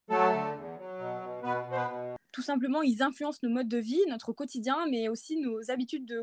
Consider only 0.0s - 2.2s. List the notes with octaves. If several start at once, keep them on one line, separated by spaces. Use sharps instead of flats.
F#3 A3 A4
D3
E2
F#3
B2
B2
B2 B3 B4
B2
C5
B3 B4
B2